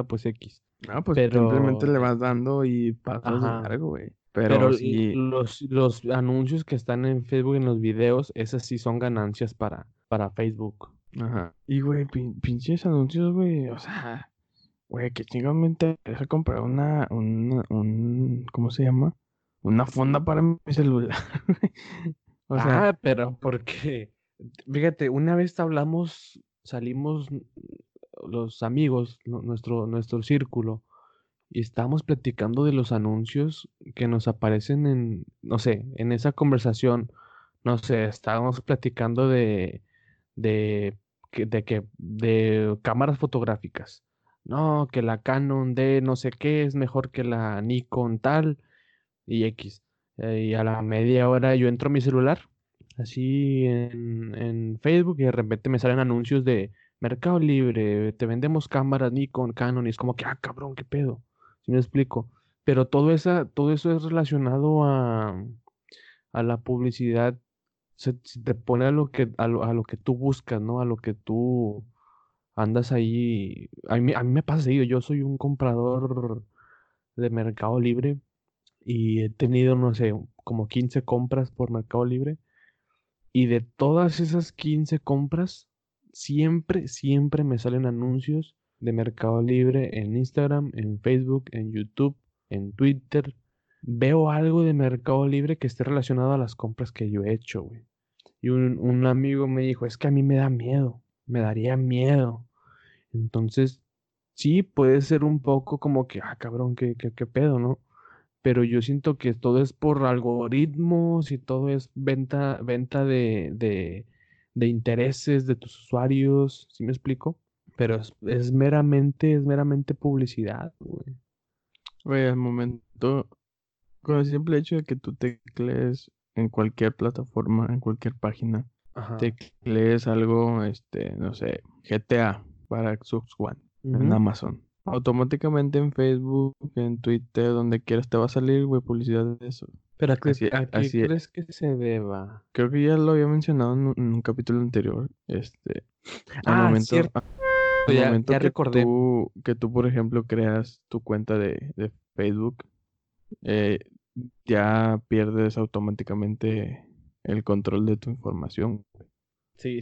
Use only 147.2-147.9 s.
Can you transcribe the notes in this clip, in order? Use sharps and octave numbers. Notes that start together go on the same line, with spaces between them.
C5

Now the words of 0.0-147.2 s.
pues X. No, pues simplemente le vas dando y pasas de largo, güey. Pero, los, los anuncios que están en Facebook en los videos, esas sí son ganancias para, para Facebook. Ajá. Y, güey, pinches anuncios, güey. O sea, güey, que chingamente deja comprar una, una, un, ¿cómo se llama? Una fonda para mi celular. o sea, ah, pero porque, fíjate, una vez hablamos, salimos los amigos, nuestro, nuestro círculo, y estábamos platicando de los anuncios que nos aparecen en, no sé, en esa conversación, no sé, estábamos platicando de, de, de que, de cámaras fotográficas. No, que la Canon de no sé qué es mejor que la Nikon tal y X. Eh, y a la media hora yo entro a mi celular, así en, en Facebook, y de repente me salen anuncios de Mercado Libre, te vendemos cámaras Nikon, Canon, y es como que, ah, cabrón, qué pedo. Si me explico. Pero todo, esa, todo eso es relacionado a, a la publicidad. Se, te pone a lo, que, a lo, que tú buscas, ¿no? A lo que tú andas ahí. A mí, a mí me pasa seguido. Yo soy un comprador de Mercado Libre y he tenido, no sé, como 15 compras por Mercado Libre. Y de todas esas 15 compras, siempre, siempre me salen anuncios de Mercado Libre en Instagram, en Facebook, en YouTube, en Twitter. Veo algo de Mercado Libre que esté relacionado a las compras que yo he hecho, güey. Y un, amigo me dijo, es que a mí me da miedo, me daría miedo. Entonces, sí, puede ser un poco como que, ah, cabrón, qué, qué, qué pedo, ¿no? Pero yo siento que todo es por algoritmos y todo es venta, venta de, de, de intereses de tus usuarios, ¿sí me explico? Pero es, meramente, es meramente publicidad, güey. Güey, al momento, con el simple hecho de que tú teclees en cualquier plataforma, en cualquier página, Ajá. teclees algo, este, no sé, GTA para Xbox One en. Amazon. Automáticamente en Facebook, en Twitter, donde quieras te va a salir, güey, publicidad de eso. Pero ¿a qué, Así- a qué así es. crees que se deba? Creo que ya lo había mencionado en un, capítulo anterior. Este, al Ah, momento, cierto,